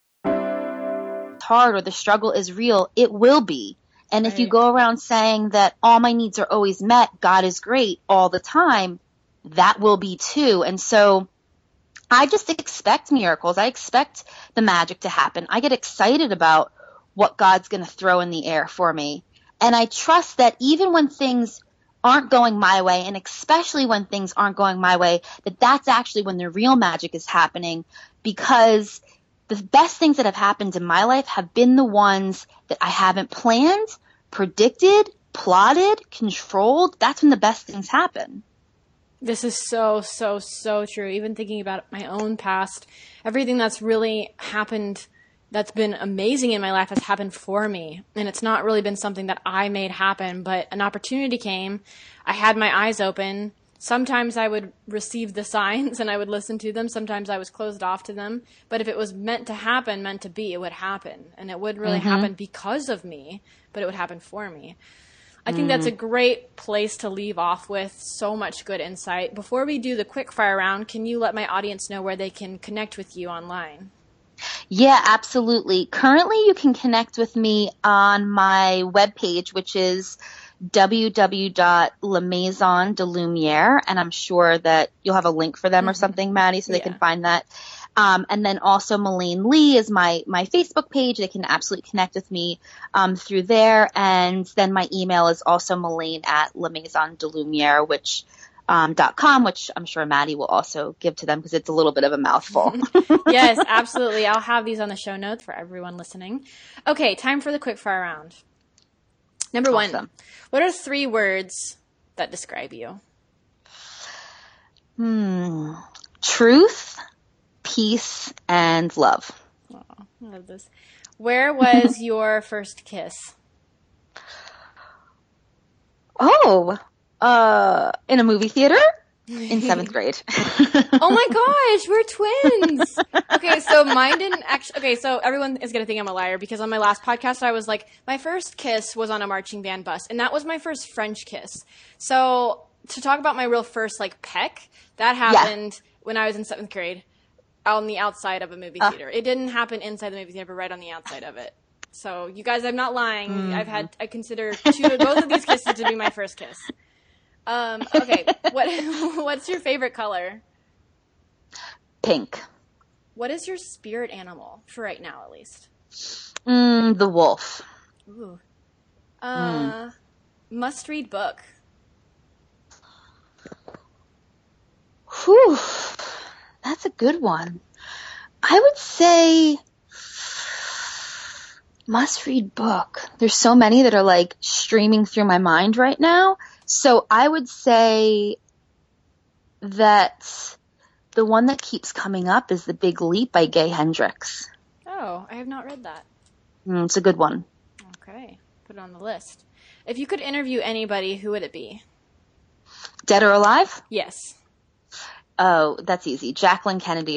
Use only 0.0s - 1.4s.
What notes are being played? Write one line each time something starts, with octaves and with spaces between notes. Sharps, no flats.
G3 C4 D4 E4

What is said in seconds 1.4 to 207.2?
hard or the struggle is real, it will be. And right. if you go around saying that all my needs are always met, God is great all the time, that will be too. And so I just expect miracles. I expect the magic to happen. I get excited about what God's going to throw in the air for me. And I trust that even when things aren't going my way and especially when things aren't going my way that that's actually when the real magic is happening because the best things that have happened in my life have been the ones that I haven't planned, predicted, plotted, controlled. That's when the best things happen. This is so, so, so true. Even thinking about my own past, everything that's really happened that's been amazing in my life has happened for me. And it's not really been something that I made happen, but an opportunity came. I had my eyes open. Sometimes I would receive the signs and I would listen to them. Sometimes I was closed off to them. But if it was meant to happen, meant to be, it would happen. And it would really mm-hmm. happen because of me, but it would happen for me. I think that's a mm. great place to leave off with. So much good insight. Before we do the quick fire round, can you let my audience know where they can connect with you online? Yeah, absolutely. Currently, you can connect with me on my webpage, which is www.lamaison and I'm sure that you'll have a link for them mm-hmm. or something, Maddie, so they yeah. can find that. Um, and then also Melaine Lee is my, my Facebook page. They can absolutely connect with me, um, through there. And then my email is also Melaine at La Maison de Lumiere, which um, .com, which I'm sure Maddie will also give to them because it's a little bit of a mouthful. yes, absolutely. I'll have these on the show notes for everyone listening. Okay, time for the quick fire round. Number awesome. one, what are three words that describe you? Hmm. Truth, peace, and love. Oh, I love this. Where was your first kiss? Oh, uh, in a movie theater in seventh grade. oh my gosh, we're twins. Okay, so mine didn't actually. Okay, so everyone is gonna think I'm a liar because on my last podcast I was like, my first kiss was on a marching band bus, and that was my first French kiss. So to talk about my real first like peck, that happened when I was in seventh grade on the outside of a movie Uh. theater. It didn't happen inside the movie theater, but right on the outside of it. So you guys, I'm not lying. Mm-hmm. I've had I consider two, both of these kisses to be my first kiss. Um, okay, what what's your favorite color? Pink. What is your spirit animal for right now, at least? Mm, the wolf. Ooh. Uh, must read book. Whew. That's a good one. I would say must read book. There's so many that are like streaming through my mind right now. So I would say that the one that keeps coming up is The Big Leap by Gay Hendricks. Oh, I have not read that. Mm, it's a good one. Okay, put it on the list. If you could interview anybody, who would it be? Dead or Alive? Yes. Oh, that's easy. Jacqueline Kennedy